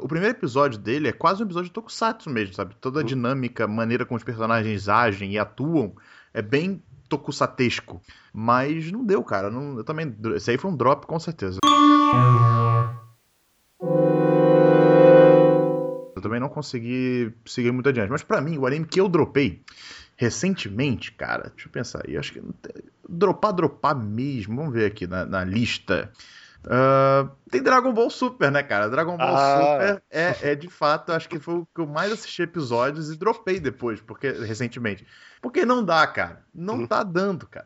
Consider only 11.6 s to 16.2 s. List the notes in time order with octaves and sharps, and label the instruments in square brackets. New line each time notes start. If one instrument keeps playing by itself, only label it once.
[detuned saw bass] D4 [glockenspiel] C#6 D6
[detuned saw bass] B2
A#2
[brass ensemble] D#3 F3 C4 F#4 B4 C5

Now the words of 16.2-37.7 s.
Eu também não consegui seguir muito adiante. Mas pra mim, o anime que eu dropei recentemente, cara, deixa eu pensar aí. Acho que dropar, dropar mesmo. Vamos ver aqui na, na lista. Ah, tem Dragon Ball Super, né, cara? Dragon Ball Ah. Super é, é de fato, acho que foi o que eu mais assisti episódios e dropei depois, porque recentemente. Porque não dá, cara. Não tá dando, cara.